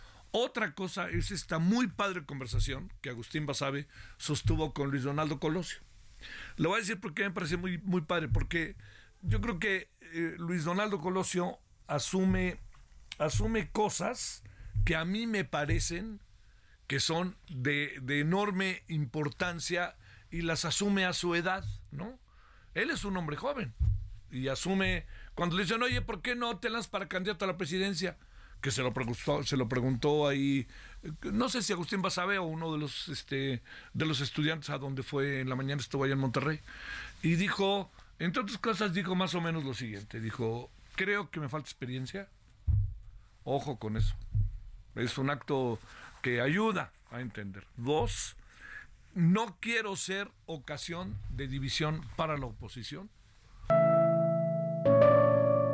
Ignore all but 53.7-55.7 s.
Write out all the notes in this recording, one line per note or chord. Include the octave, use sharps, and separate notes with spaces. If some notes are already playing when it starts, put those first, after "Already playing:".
Already playing: C#3 E3 A3 E5
A#2 A3 C#4 C#5
D5